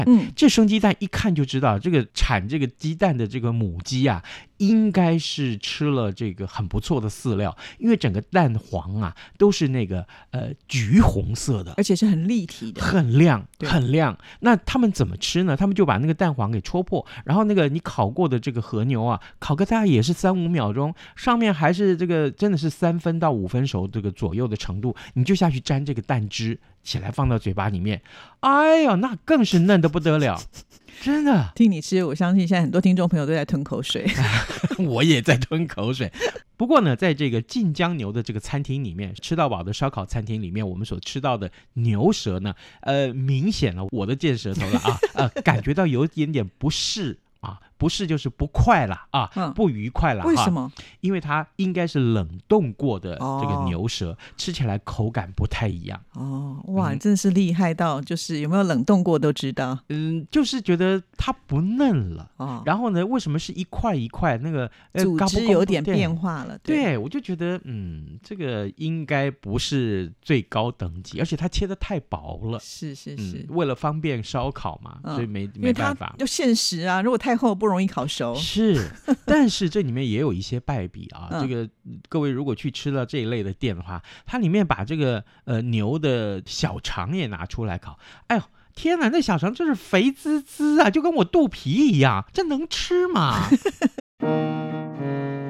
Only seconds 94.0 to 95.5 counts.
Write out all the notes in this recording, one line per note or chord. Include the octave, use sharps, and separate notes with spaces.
B2 D#3 A#3 D#4 A#4
C#3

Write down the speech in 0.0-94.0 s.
嗯，这生鸡蛋一看就知道，这个产这个鸡蛋的这个母鸡啊。应该是吃了这个很不错的饲料，因为整个蛋黄啊都是那个呃橘红色的，而且是很立体的，很亮，很亮。那他们怎么吃呢？他们就把那个蛋黄给戳破，然后那个你烤过的这个和牛啊，烤个大概也是三五秒钟，上面还是这个真的是三分到五分熟这个左右的程度，你就下去沾这个蛋汁起来放到嘴巴里面，哎呀，那更是嫩的不得了。真的听你吃，我相信现在很多听众朋友都在吞口水，我也在吞口水。不过呢，在这个晋江牛的这个餐厅里面，吃到饱的烧烤餐厅里面，我们所吃到的牛舌呢，呃，明显了我的见舌头了啊，呃，感觉到有一点点不适。啊，不是就是不快了啊，不愉快了。为什么？因为它应该是冷冻过的这个牛舌，吃起来口感不太一样。哦，哇，真是厉害到就是有没有冷冻过都知道。嗯，就是觉得它不嫩了。哦，然后呢，为什么是一块一块那个组织有点变化了？对，我就觉得嗯，这个应该不是最高等级，而且它切的太薄了。是是是，为了方便烧烤嘛，所以没没办法。要现实啊，如果太厚不容易烤熟，是，但是这里面也有一些败笔啊。这个各位如果去吃了这一类的店的话，它里面把这个呃牛的小肠也拿出来烤。哎呦天哪，那小肠真是肥滋滋啊，就跟我肚皮一样，这能吃吗？